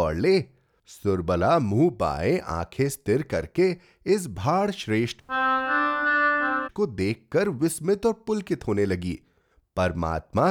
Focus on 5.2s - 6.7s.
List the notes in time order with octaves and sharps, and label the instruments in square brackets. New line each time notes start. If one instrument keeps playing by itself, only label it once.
[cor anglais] C4
D4
D4
C4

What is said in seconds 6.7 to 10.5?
को देखकर विस्मित और पुलकित होने लगी। परमात्मा